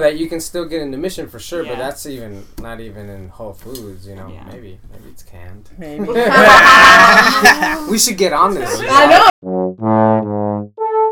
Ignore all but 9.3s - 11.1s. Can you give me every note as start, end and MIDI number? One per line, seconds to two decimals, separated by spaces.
9.43 9.66 42
9.81 10.17 45
10.22 10.59 44
10.78 11.07 69